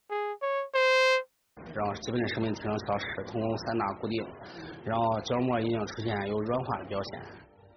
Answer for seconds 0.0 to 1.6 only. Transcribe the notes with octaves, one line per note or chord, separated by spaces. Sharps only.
G#4
C#5
C5